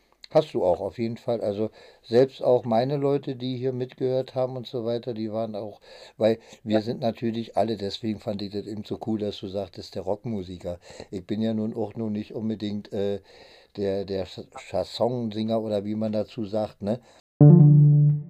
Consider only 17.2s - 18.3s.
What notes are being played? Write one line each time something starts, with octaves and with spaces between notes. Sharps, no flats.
D3
F3
D3